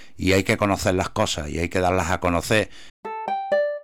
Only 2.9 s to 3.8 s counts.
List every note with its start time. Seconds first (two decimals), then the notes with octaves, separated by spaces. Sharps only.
3.05 A4
3.28 G5
3.52 D5